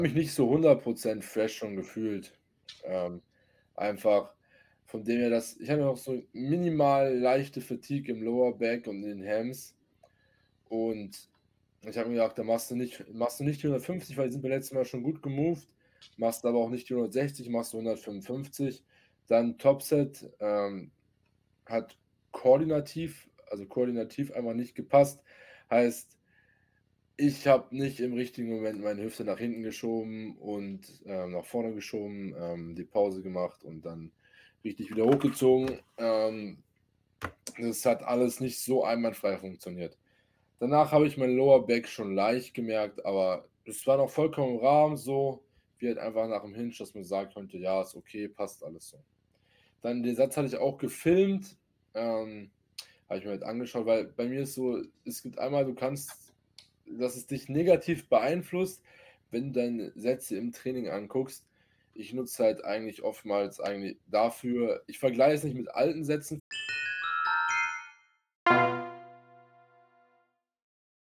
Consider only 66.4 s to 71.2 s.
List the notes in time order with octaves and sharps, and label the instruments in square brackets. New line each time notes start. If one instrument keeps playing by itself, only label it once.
[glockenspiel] A6 E7 F#7 G7
F#6 A#6 D#7 E7
G#6
D6 E6 F6
A5 A#5 F6 G6 A6
F#6 C7 C#7 D#7 G7
[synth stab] B2 F4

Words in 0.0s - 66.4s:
mich nicht so 100% fresh schon gefühlt. Ähm, einfach von dem her, dass ich habe noch so minimal leichte Fatigue im Lower Back und in den Hams. Und ich habe mir gedacht, da machst du nicht, machst du nicht 150, weil die sind beim letzten Mal schon gut gemoved. Machst aber auch nicht 160, machst du 155. Dann Topset ähm, hat koordinativ, also koordinativ einmal nicht gepasst. Heißt, ich habe nicht im richtigen Moment meine Hüfte nach hinten geschoben und ähm, nach vorne geschoben, ähm, die Pause gemacht und dann richtig wieder hochgezogen. Ähm, das hat alles nicht so einwandfrei funktioniert. Danach habe ich mein Lower Back schon leicht gemerkt, aber es war noch vollkommen im Rahmen so, wie halt einfach nach dem Hinge, dass man sagen konnte, ja, ist okay, passt alles so. Dann den Satz hatte ich auch gefilmt, ähm, habe ich mir halt angeschaut, weil bei mir ist so, es gibt einmal, du kannst, dass es dich negativ beeinflusst, wenn du deine Sätze im Training anguckst. Ich nutze halt eigentlich oftmals eigentlich dafür, ich vergleiche es nicht mit alten Sätzen